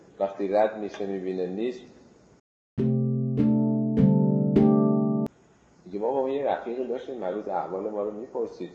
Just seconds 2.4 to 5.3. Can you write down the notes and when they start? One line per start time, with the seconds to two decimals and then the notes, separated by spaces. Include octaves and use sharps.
2.78 C3 A3 C4 G4
3.37 A3 D4 A4
3.97 D3 G3 C4 A4
4.56 A3 D4 G4